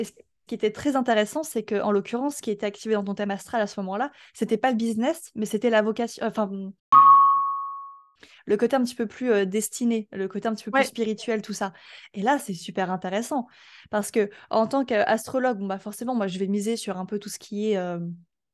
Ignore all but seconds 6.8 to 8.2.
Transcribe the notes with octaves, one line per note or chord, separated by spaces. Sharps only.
C#6 D#6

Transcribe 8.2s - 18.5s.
le côté un petit peu plus euh, destiné, le côté un petit peu plus spirituel, tout ça. Et là, c'est super intéressant parce que en tant qu'astrologue, bon bah forcément, moi je vais miser sur un peu tout ce qui est euh,